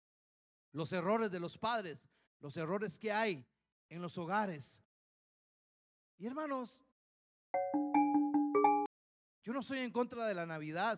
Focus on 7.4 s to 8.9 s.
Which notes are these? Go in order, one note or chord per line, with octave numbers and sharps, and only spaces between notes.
C#5 F#5
D4
D4 G#5
D4
D4
G#4
G#5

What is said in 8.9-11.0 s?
yo no soy en contra de la Navidad.